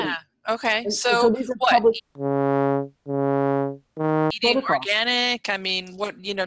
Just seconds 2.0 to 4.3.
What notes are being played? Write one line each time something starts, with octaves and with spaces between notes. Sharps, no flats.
C#3
C#3
D#3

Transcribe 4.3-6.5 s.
Eating protocols. organic? I mean, what you know?